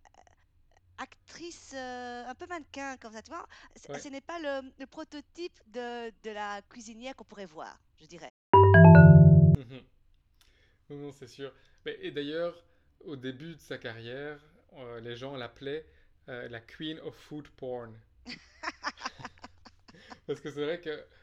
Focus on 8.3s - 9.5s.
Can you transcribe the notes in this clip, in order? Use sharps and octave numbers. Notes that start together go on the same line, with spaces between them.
G2
G2
E3
F2
D3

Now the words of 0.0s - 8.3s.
actrice euh, un peu mannequin comme ça, tu vois. Ce n'est pas le, prototype de, de, la cuisinière qu'on pourrait voir, je dirais.